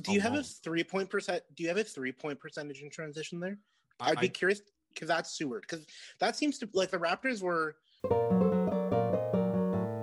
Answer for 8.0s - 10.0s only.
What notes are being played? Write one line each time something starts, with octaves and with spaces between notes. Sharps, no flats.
C5
A#2 A#4 D5
F#3
A4 C5
F#3
D#5
F#3 A#4 D5
A#2 A#4 D5
A#2 C5 D#5
F#3 A#4 D5
F#3
A2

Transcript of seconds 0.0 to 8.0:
do you have a three point percent? Do you have a three point percentage in transition there? I- I'd be curious because that's Seward because that seems to like the Raptors were